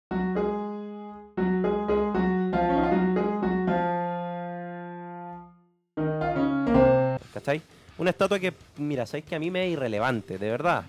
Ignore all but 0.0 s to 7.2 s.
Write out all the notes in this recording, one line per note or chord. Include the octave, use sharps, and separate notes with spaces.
F#3 F#4
G#3 G#4
F#3 F#4
G#3 G#4
G#3 G#4
F#3 F#4
F3 F4
C#4
D#4
F4
F#3 F#4
G#3 G#4
F#3 F#4
F3 F4
D#3 D#4
F4
D#4
C#3 C#4
A#3
C3 C4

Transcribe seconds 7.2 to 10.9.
¿cachai? Una estatua que, mira, sabéis que a mí me es irrelevante, de verdad.